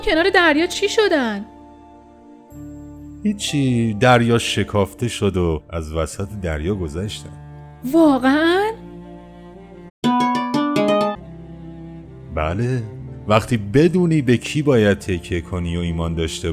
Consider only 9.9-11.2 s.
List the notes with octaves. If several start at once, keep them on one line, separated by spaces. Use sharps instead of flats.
B3
C#5
D5
D4
G#3
D#5
A5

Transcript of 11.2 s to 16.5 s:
بله وقتی بدونی به کی باید تکیه کنی و ایمان داشته